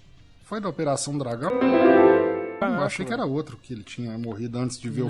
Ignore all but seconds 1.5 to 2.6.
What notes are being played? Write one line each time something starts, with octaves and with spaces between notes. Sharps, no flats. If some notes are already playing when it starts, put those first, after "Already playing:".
Already playing: B3 C4
C4
E4
F4
G4
A4